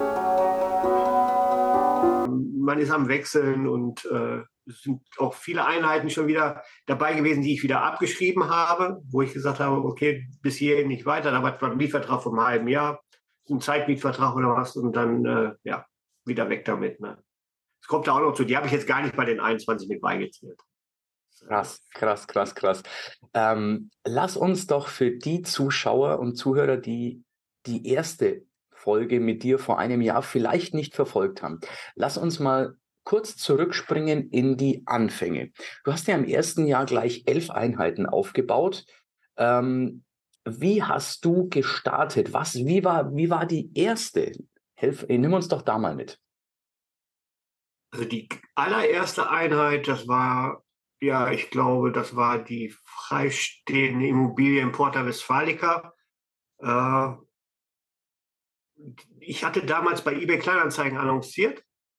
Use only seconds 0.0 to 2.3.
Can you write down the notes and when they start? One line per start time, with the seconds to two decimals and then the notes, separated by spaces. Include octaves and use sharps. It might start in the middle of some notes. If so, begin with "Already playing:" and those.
Already playing: A3 C#4 G4 G#4
0.16 F#3
0.38 F#3
0.61 F#3
0.83 B3 F#4
1.05 B3
1.28 B3
1.51 B3
1.74 D4 G4
1.96 B3
2.03 F4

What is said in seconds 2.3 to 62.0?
Man ist am Wechseln und äh, es sind auch viele Einheiten schon wieder dabei gewesen, die ich wieder abgeschrieben habe, wo ich gesagt habe, okay, bis hierhin nicht weiter. Da war ein Mietvertrag vom halben Jahr, ein Zeitmietvertrag oder was und dann, äh, ja, wieder weg damit. Ne? Das kommt da auch noch zu. Die habe ich jetzt gar nicht bei den 21 mit beigezählt. Krass, krass, krass, krass. Ähm, lass uns doch für die Zuschauer und Zuhörer, die die erste Folge mit dir vor einem Jahr vielleicht nicht verfolgt haben, lass uns mal kurz zurückspringen in die Anfänge. Du hast ja im ersten Jahr gleich elf Einheiten aufgebaut. Ähm, wie hast du gestartet? Was, wie war, wie war die erste? Hilf, nimm uns doch da mal mit. Also die allererste Einheit, das war, ja, ich glaube, das war die freistehende Immobilie in Porta Westfalica. Äh, ich hatte damals bei eBay Kleinanzeigen annonciert,